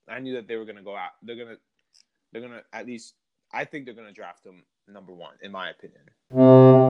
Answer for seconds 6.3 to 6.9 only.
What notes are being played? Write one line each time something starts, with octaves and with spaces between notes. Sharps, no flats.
C3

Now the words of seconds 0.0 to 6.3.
I knew that they were going to go out. They're going to, they're going to at least. I think they're going to draft him number one, in my opinion.